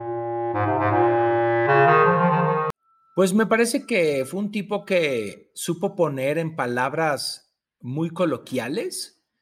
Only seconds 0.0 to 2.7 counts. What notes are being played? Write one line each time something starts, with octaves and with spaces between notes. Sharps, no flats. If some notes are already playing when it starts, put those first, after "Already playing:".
Already playing: A#2
G#2
C3
G#2
A#2
C#3
D#3
F3
F3
D#3
D#3